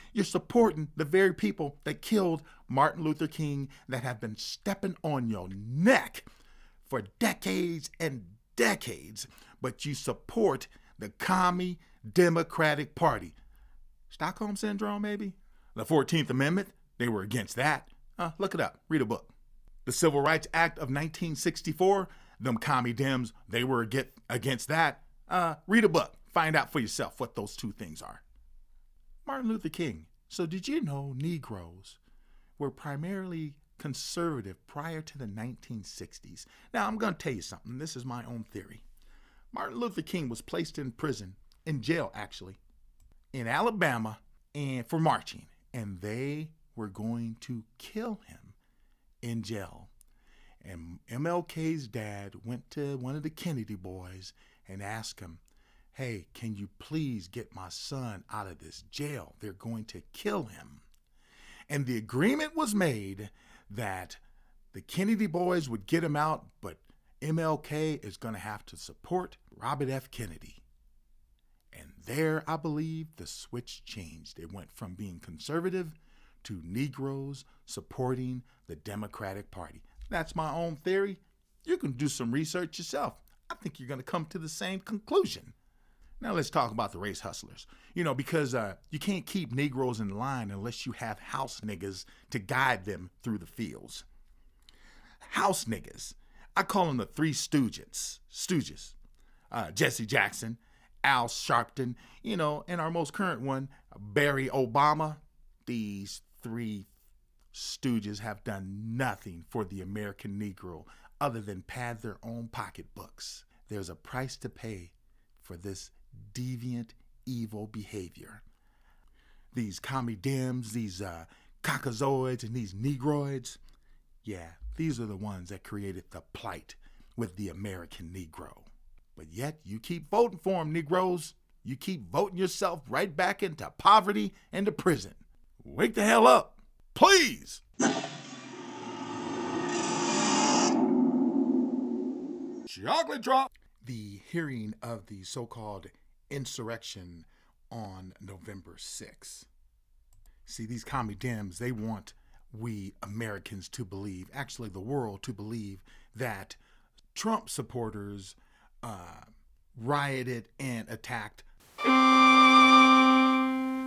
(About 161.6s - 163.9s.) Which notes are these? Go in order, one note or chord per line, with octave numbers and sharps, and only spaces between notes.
C4 D6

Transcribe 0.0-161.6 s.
You're supporting the very people that killed Martin Luther King that have been stepping on your neck for decades and decades, but you support the commie Democratic Party. Stockholm Syndrome, maybe? The 14th Amendment, they were against that. Uh, look it up, read a book. The Civil Rights Act of 1964, them commie Dems, they were get against that. Uh, read a book, find out for yourself what those two things are. Martin Luther King. So, did you know Negroes were primarily conservative prior to the 1960s? Now, I'm going to tell you something. This is my own theory. Martin Luther King was placed in prison, in jail actually, in Alabama and for marching, and they were going to kill him in jail. And MLK's dad went to one of the Kennedy boys and asked him, Hey, can you please get my son out of this jail? They're going to kill him. And the agreement was made that the Kennedy boys would get him out, but MLK is going to have to support Robert F. Kennedy. And there, I believe, the switch changed. It went from being conservative to Negroes supporting the Democratic Party. That's my own theory. You can do some research yourself. I think you're going to come to the same conclusion. Now let's talk about the race hustlers. You know, because uh, you can't keep Negroes in line unless you have house niggas to guide them through the fields. House niggas. I call them the three stooges. Stooges. Uh, Jesse Jackson, Al Sharpton, you know, and our most current one, Barry Obama. These three stooges have done nothing for the American Negro other than pad their own pocketbooks. There's a price to pay for this deviant, evil behavior. These commie Dems, these uh, caucasoids, and these negroids, yeah, these are the ones that created the plight with the American Negro. But yet you keep voting for them, Negroes. You keep voting yourself right back into poverty and to prison. Wake the hell up, please. Chocolate drop. The hearing of the so called insurrection on November 6th. See, these commie Dems, they want we Americans to believe, actually the world to believe, that Trump supporters uh, rioted and attacked